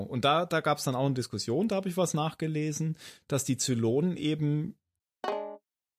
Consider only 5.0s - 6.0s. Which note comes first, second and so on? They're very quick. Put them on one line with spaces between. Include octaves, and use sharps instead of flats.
F#4 G#3 D4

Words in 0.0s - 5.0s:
Und da, da gab es dann auch eine Diskussion, da habe ich was nachgelesen, dass die Zylonen eben